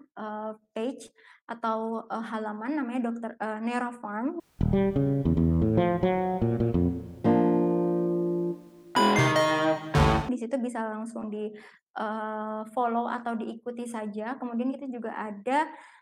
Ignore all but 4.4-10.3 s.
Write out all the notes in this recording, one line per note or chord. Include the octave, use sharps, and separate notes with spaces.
D#1
G3
C#3
E2
E2
A2
F3
F#3
A#2
A#2
F2
F3 A#3 D4
B2 G#3 B5
C3 D#3 C7
D#5
A1 D#2 A2 D3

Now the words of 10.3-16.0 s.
Di situ bisa langsung di uh, follow atau diikuti saja. Kemudian kita juga ada